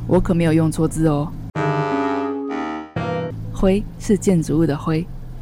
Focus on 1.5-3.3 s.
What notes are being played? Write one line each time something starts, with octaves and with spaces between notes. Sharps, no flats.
G2 D3 D#3 G#4
C#4
D#2
G2 B2 E3 A#3 B4